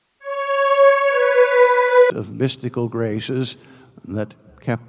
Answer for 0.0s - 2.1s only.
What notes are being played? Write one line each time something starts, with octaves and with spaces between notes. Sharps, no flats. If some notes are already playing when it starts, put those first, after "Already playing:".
C#5
B4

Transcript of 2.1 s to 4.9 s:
of mystical graces that kept